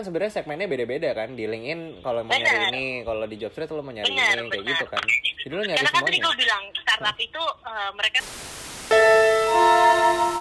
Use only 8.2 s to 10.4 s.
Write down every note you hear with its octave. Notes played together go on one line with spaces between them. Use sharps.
A4 E5
F4 A#5